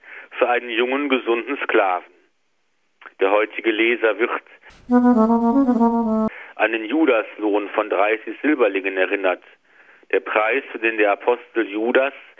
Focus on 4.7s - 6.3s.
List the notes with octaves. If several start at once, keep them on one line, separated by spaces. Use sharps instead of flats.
B3
B3
A3
A#3
A#3
C#4
B3
A3
A#3
A#3
A3